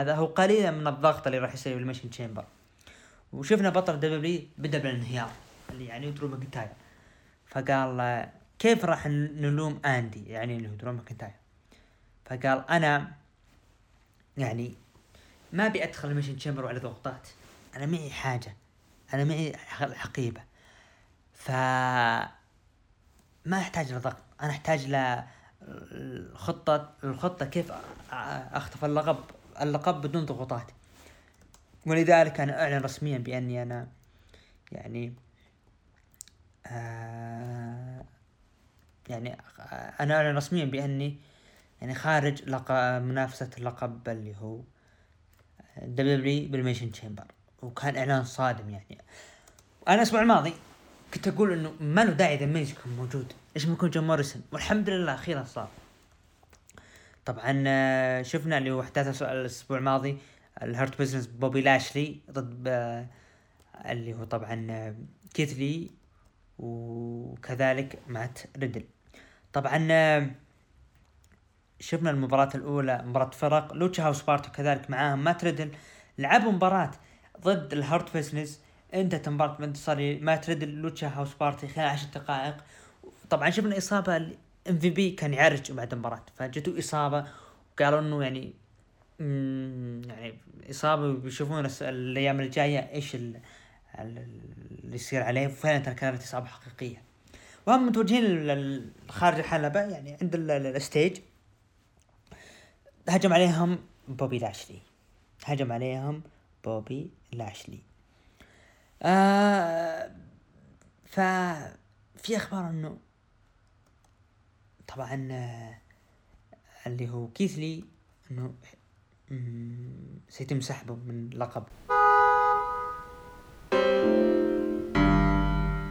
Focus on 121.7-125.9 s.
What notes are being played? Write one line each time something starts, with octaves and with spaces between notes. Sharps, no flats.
G#4 B4
G3 C4 C#5
A3 D#4 F4
G1 G2 D#3 G3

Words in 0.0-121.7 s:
هذا هو قليلا من الضغط اللي راح يصير بال Elimination Chamber وشفنا بطل WWE بدأ بالانهيار اللي يعني درو ماكنتاير فقال كيف راح نلوم اندي يعني اللي هو درو ماكنتاير فقال أنا يعني ما أبي أدخل Elimination Chamber على ضغوطات. أنا معي حاجة. أنا معي حقيبة. ف ما أحتاج لضغط. أنا أحتاج ل الخطة الخطة كيف أخطف اللقب؟ اللقب بدون ضغوطات. ولذلك أنا أعلن رسميا بأني أنا يعني آه يعني أنا أعلن رسميا بأني يعني خارج لقب منافسة اللقب اللي هو WWE بال Elimination Chamber. وكان إعلان صادم يعني. أنا الأسبوع الماضي كنت أقول إنه ما له داعي ذا ميز يكون موجود. إيش ما يكون جون موريسون؟ والحمد لله أخيرا صار طبعا آه، شفنا اللي هو أحداث الأسبوع الماضي ال Hurt Business بوبي لاشلي ضد آه، اللي هو طبعا آه، كيث لي وكذلك مات ريدل. طبعا شفنا المباراة الأولى مباراة فرق Lucha House Party كذلك معاهم مات ريدل. لعبوا مباراة ضد ال Hurt Business انتهت المباراة بانتصار مات ريدل Lucha House Party خلال عشر دقائق. طبعا شفنا إصابة MVP كان يعرج بعد المباراة فجته إصابة وقالوا إنه يعني يعني إصابة بيشوفون الأيام الجاية إيش اللي يصير عليه وفعلا كانت إصابة حقيقية. وهم متوجهين خارج الحلبة يعني عند ال stage. هجم عليهم بوبي لاشلي. هجم عليهم بوبي لاشلي. آه ففي أخبار إنه طبعا آه اللي هو كيث لي إنه سيتم سحبه من لقب